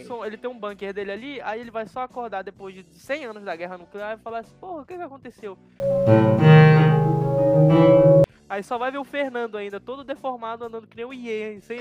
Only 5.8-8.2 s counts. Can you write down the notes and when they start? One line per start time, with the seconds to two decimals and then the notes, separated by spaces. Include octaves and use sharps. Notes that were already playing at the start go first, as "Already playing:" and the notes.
Already playing: C3 F#3
5.90 C4
6.06 A2 C3
6.23 C3
6.39 C3 D#3
6.56 C4
6.72 G#4
6.87 G#3
7.05 E4
7.21 C#4
7.38 D#4
7.53 D#3
7.70 C#3 E3
7.86 C#3
8.02 F#4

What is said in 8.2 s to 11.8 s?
Aí só vai ver o Fernando ainda, todo deformado, andando que nem o Iê, 100